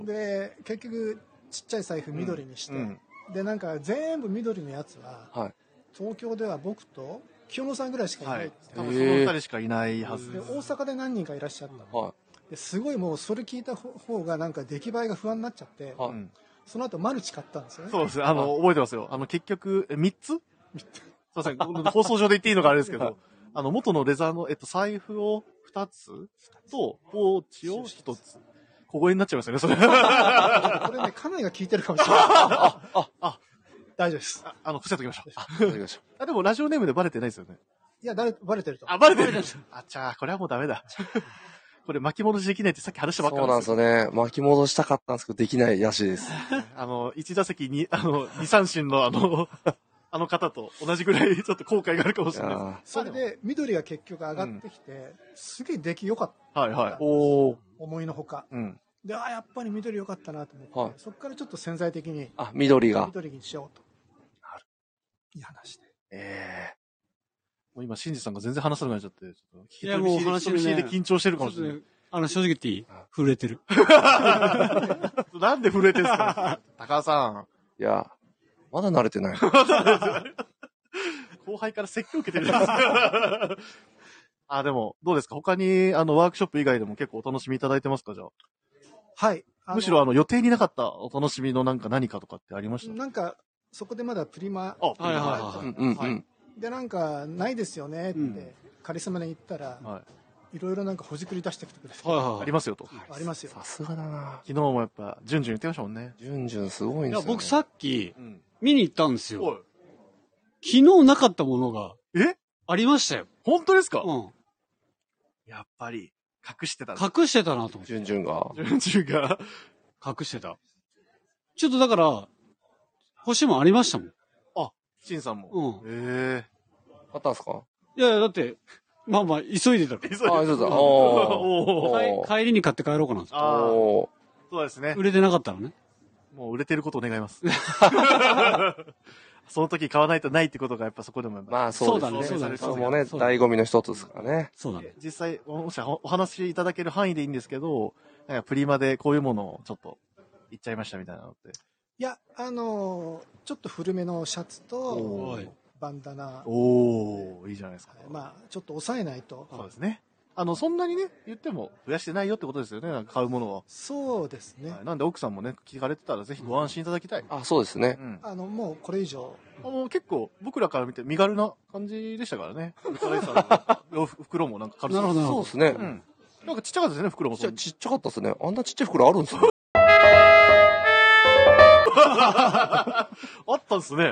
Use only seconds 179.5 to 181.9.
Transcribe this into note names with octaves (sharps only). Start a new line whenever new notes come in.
E5
G#4
G#4 D#5
E5
D#5
A4
C5
C#5
D5
D5 D#5